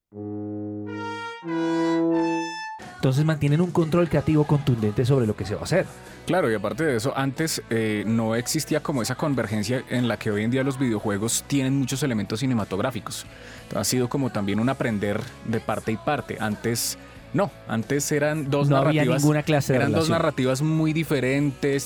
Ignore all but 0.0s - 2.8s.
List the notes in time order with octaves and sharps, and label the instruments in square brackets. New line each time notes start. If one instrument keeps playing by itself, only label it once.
[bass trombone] G#2
[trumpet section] A#4
[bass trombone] E3 [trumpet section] A#3 C4 B4
[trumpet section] A5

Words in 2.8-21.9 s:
Entonces mantienen un control creativo contundente sobre lo que se va a hacer. Claro, y aparte de eso, antes eh, no existía como esa convergencia en la que hoy en día los videojuegos tienen muchos elementos cinematográficos. Ha sido como también un aprender de parte y parte. Antes no, antes eran dos No había narrativas. ninguna clase de Eran dos narrativas muy diferentes.